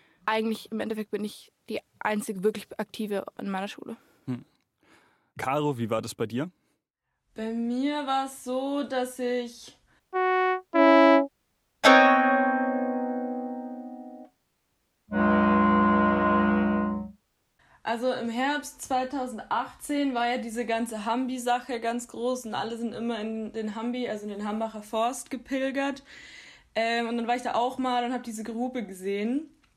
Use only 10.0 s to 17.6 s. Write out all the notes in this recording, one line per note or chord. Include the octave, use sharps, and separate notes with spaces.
F#4
C#4 E4
B3 C4 D#4 C#5
C#2 G2 F#3 G#3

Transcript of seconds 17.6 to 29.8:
also im Herbst 2018 war ja diese ganze Hambi-Sache ganz groß und alle sind immer in den Hambi, also in den Hambacher Forst gepilgert. Ähm, und dann war ich da auch mal und habe diese Grube gesehen.